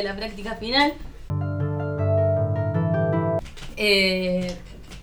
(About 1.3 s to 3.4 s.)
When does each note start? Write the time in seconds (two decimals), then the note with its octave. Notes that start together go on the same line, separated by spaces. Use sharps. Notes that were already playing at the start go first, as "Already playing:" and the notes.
Already playing: G2 D3
1.41 F5
1.60 D3 A4
1.80 F5
1.98 G2 E5
2.17 A#4
2.36 A2
2.56 A#4
2.74 E3 A4
2.94 G4
3.12 E3 E4